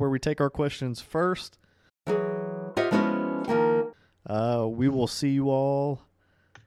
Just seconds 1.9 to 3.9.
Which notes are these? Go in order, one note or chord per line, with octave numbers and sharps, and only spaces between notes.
E3 F#3 G#4
F4 G4 C5 D#5 E5 F#5
F3 G#3 B3 C#4 E4 F#4
D#3 F3 A#3 G5